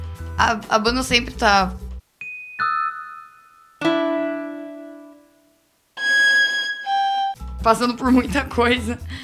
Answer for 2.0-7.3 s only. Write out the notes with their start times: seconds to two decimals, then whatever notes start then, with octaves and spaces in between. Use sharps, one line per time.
2.21 D#7
2.59 D#6 E6 F#6 A6
3.81 D4 E4
6.00 G#6
6.86 G5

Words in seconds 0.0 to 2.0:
A, a banda sempre tá